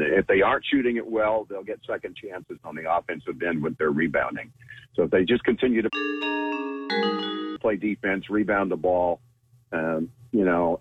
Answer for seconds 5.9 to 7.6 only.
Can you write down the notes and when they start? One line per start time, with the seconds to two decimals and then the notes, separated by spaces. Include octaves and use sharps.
5.93 D4 G#4 A4
6.21 D4 G#4 D#5 A#5
6.52 C#4
6.90 G3 G#3 F#4 G#4 A#4
7.03 D#4
7.19 D#4 F#4